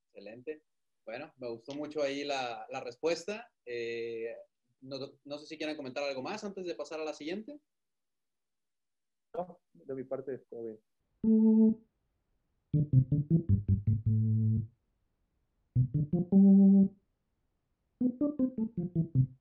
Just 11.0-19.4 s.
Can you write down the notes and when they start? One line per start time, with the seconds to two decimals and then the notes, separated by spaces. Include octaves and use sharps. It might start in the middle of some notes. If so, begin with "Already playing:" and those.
11.24 A3
12.74 D3
12.93 C3
13.12 D3
13.31 E3
13.49 G2
13.69 G2
13.87 A2
14.06 A2
15.76 B2
15.94 D3
16.13 F3
16.32 G3
18.01 B3
18.21 D4
18.39 C4
18.58 A3
18.77 F3
18.95 E3
19.15 C3